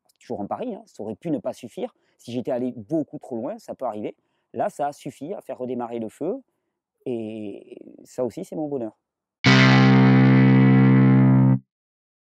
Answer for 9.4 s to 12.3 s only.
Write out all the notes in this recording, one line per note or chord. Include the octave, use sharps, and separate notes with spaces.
C3 G3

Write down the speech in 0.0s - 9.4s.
Toujours en pari, hein, ça aurait pu ne pas suffire. Si j'étais allé beaucoup trop loin, ça peut arriver. Là, ça a suffi à faire redémarrer le feu, et ça aussi, c'est mon bonheur.